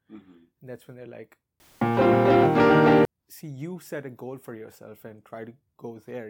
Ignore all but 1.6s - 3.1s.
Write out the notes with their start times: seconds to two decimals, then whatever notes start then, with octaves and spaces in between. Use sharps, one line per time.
1.81 A#2
1.97 G3 C4 F4
2.12 A#2
2.25 G3 C4 F4
2.41 D#3
2.55 A#3 D4 G4 A#4
2.70 D#3
2.84 A#3 D4 G4 A#4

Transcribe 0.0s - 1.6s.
Hmm and that's when they're like